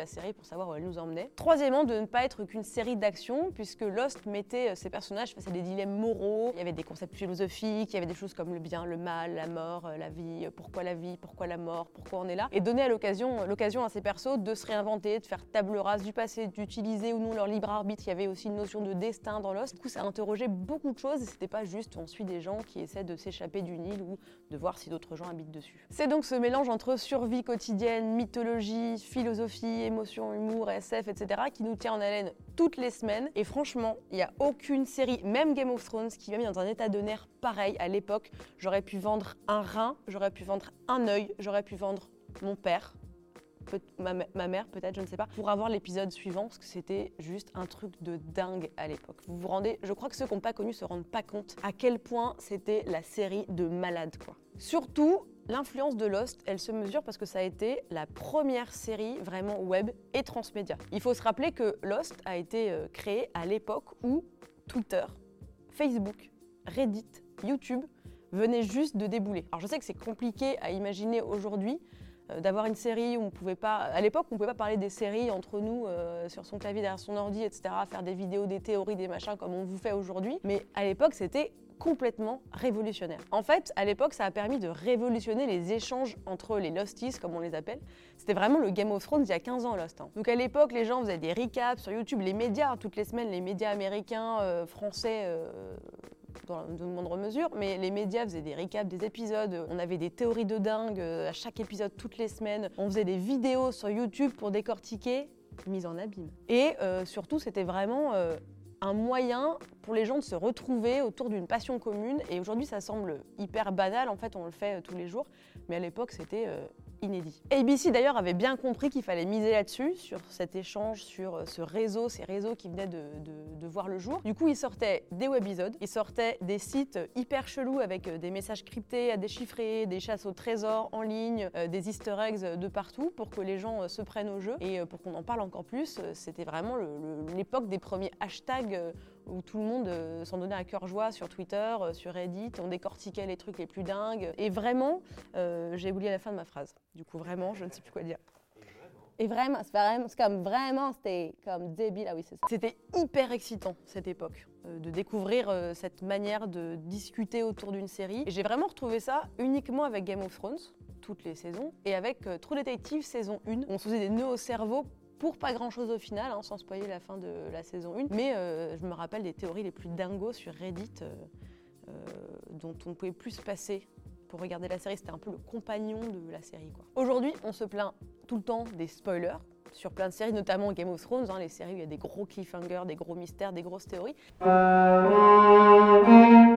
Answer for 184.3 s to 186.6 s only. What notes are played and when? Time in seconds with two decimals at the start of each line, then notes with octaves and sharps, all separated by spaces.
184.43 F#3
185.07 G#3
186.05 A#3